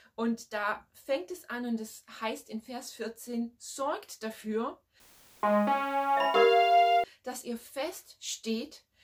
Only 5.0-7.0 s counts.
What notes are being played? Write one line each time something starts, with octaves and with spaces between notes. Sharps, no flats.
G#3
C#4
E5 B5
G4 A#4 D5 F5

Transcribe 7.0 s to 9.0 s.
dass ihr fest steht,